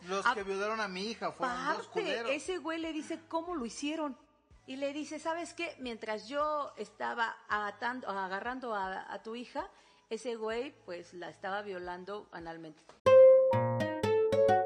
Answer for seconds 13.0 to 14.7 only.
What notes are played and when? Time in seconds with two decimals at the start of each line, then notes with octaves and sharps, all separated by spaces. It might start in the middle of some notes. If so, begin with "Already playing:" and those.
13.06 C5
13.53 A#2
13.80 D#4
14.03 A4
14.32 C#5
14.48 F#4